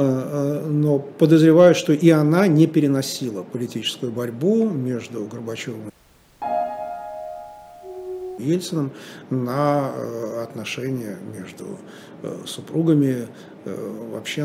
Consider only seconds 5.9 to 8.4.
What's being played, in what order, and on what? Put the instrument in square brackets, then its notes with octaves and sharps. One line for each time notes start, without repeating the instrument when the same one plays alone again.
[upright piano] D#5 F5 G#5
[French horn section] F#4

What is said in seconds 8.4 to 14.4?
и Ельциным на э, отношения между супругами, вообще